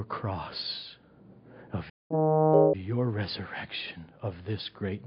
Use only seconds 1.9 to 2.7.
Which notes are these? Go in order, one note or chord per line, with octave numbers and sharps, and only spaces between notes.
D#3 D#4
G#4 C#5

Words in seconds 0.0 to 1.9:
cross, of